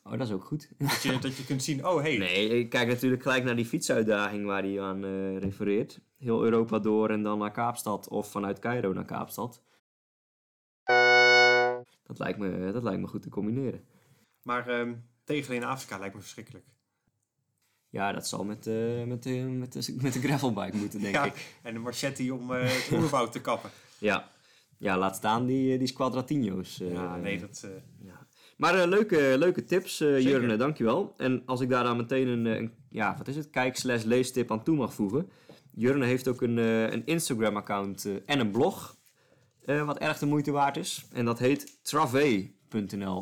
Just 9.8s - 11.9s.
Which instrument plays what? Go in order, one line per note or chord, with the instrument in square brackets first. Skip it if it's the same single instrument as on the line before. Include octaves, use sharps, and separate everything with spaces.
[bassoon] B2 [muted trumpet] F#5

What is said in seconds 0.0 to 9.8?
Oh, dat is ook goed. Dat je, dat je kunt zien, oh hey, Nee, ik kijk natuurlijk gelijk naar die fietsuitdaging waar hij aan eh, refereert. Heel Europa door en dan naar Kaapstad of vanuit Cairo naar Kaapstad.